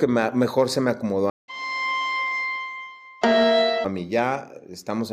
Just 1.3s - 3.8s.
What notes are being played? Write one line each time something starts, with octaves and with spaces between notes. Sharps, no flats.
C6
A#3 E5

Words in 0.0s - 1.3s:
que mejor se me acomodó